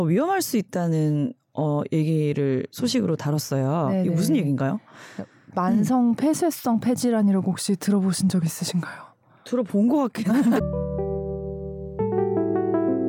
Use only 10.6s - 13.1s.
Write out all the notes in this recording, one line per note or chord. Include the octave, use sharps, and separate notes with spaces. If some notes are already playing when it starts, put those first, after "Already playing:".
Already playing: D2 D3 F#3 D5
B4
G4
A2 G3 A4
F#4
G4
E4
F#4
E4
C4